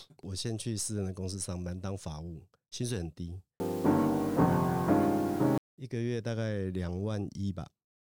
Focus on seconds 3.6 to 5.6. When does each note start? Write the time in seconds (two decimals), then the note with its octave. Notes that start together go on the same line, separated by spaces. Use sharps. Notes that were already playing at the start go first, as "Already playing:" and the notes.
Already playing: G2 F3 C4 G4 A#4
3.84 G1 G2 D#3 A#3 C#4
4.36 G1 F2 C3 F3
4.88 G2 D#3 G#3 C#4 F4
5.40 C3 D#3 G#3 C#4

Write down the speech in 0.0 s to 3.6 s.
我先去私人的公司上班当法务，薪水很低，